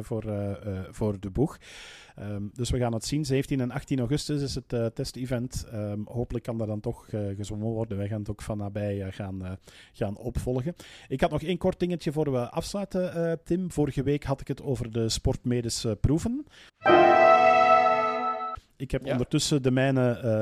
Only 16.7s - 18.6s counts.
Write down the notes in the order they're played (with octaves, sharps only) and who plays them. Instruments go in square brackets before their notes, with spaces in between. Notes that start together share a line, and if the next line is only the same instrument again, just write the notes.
[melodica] B3 A4 [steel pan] F4 D#5 G5 [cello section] E5 [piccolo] E6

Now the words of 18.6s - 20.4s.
Ik heb ondertussen de mijne